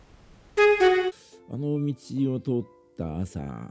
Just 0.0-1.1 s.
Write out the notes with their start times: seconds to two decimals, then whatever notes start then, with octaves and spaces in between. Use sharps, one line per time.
0.57 G#4
0.80 F#4